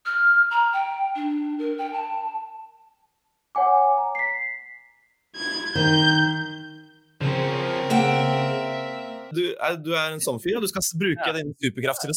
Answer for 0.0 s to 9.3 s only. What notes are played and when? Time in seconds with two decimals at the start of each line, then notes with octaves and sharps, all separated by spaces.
0.05 F6
0.50 A#5
0.73 G5
1.15 D4
1.58 A#4
1.78 G5
1.93 A5
3.55 C#5 F#5 G#5 D6
3.98 A#5
4.15 B6 C7
5.36 G#6
5.75 D#3 G6
7.21 C#3 F3 C4 C#4 A#4
7.90 A#3 E5 F#5 G5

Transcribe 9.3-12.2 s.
Du er, du er en sånn fyr, og du skal bruke din superkraft til å